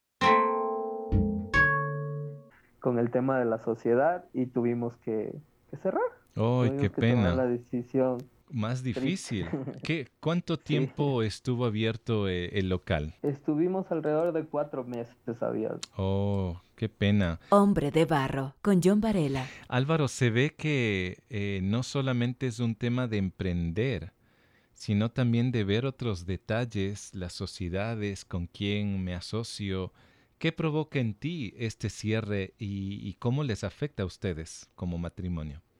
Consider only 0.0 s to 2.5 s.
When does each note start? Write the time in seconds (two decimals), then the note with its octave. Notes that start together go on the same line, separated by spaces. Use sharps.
0.21 A3 A#3 C4
1.12 F2 G#3
1.54 D3 C#5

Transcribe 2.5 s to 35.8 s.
con el tema de la sociedad y tuvimos que, cerrar. ¡Ay, qué pena! la decisión más difícil. ¿Qué, ¿Cuánto tiempo estuvo abierto eh, el local? Estuvimos alrededor de cuatro meses abiertos. Oh, qué pena. Hombre de barro, con John Varela. Álvaro, se ve que eh, no solamente es un tema de emprender, sino también de ver otros detalles, las sociedades, con quién me asocio. ¿Qué provoca en ti este cierre y cómo les afecta a ustedes como matrimonio?